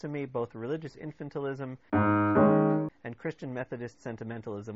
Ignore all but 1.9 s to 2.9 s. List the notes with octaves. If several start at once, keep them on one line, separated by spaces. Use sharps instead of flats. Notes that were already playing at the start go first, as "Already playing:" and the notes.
G#2
D#3 G#3 C#4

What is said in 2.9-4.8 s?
and Christian Methodist sentimentalism,